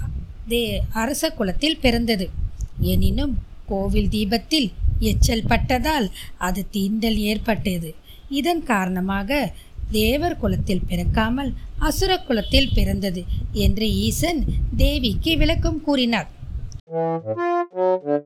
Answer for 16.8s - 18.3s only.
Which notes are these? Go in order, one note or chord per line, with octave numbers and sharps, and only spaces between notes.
E3
A2
F4
F#3
D3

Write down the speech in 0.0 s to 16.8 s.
தே அரச குலத்தில் பிறந்தது. எனினும் கோவில் தீபத்தில் எச்சல் பட்டதால் அது தீண்டல் ஏற்பட்டது. இதன் காரணமாக தேவர் குலத்தில் பிறக்காமல் அசுர குலத்தில் பிறந்தது என்று ஈசன் தேவிக்கு விளக்கம் கூறினார்.